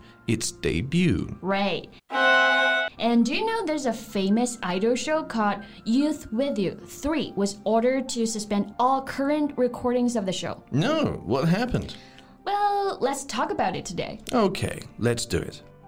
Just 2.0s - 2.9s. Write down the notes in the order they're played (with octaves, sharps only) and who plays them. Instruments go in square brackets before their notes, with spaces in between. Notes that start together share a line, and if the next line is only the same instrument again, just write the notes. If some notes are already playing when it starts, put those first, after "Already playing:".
[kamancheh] C4 G#5 [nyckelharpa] E5 F#5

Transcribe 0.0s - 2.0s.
it's debut. Right.